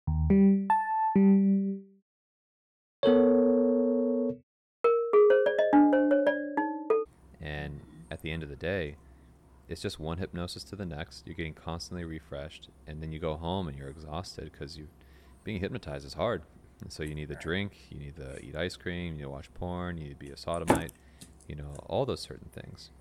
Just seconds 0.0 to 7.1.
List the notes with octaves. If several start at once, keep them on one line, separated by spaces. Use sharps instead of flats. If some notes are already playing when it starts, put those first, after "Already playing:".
D#2
G3
A5
G3
B3 A4 A#4 C#5
A#4
G#4
C5
D5
D#5
D4
C5
C#5
D5
D#4
A4